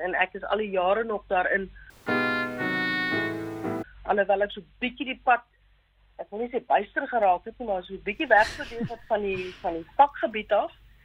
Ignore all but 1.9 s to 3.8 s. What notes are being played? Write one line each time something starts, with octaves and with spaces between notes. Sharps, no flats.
B2 G#3 B3 D#4 F4 G4
C3 D#3 F#3 F#4
A2 E3 G#3
A2 E3 G3 B3 E4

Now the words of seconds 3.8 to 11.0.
alhoewel ek so bietjie die pad ek wil nie sê byster geraak het nie maar so bietjie weggedoen het van die van die vakgebied af.